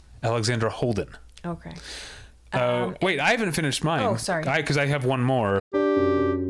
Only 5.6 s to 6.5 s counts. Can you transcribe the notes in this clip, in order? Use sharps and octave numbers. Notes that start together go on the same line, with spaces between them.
D4 G4
F#2
F#2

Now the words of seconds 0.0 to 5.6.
Alexandra Holden. Okay. Uh, Um, wait, I haven't finished mine. Oh, sorry. Because I, have one more.